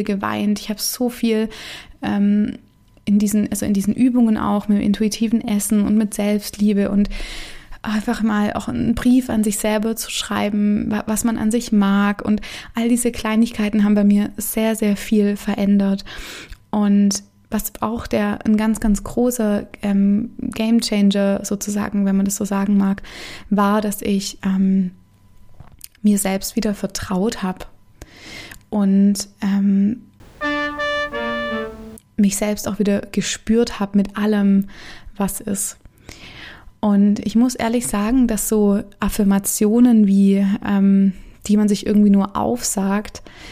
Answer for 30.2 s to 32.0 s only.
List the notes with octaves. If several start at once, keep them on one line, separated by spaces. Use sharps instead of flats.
D4 D5
D5
A#3 D5
A3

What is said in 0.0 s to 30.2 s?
geweint, ich habe so viel ähm, in diesen, also in diesen Übungen auch mit intuitiven Essen und mit Selbstliebe und einfach mal auch einen Brief an sich selber zu schreiben, was man an sich mag. Und all diese Kleinigkeiten haben bei mir sehr, sehr viel verändert. Und was auch der ein ganz, ganz großer ähm, Game Changer sozusagen, wenn man das so sagen mag, war, dass ich ähm, mir selbst wieder vertraut habe und ähm,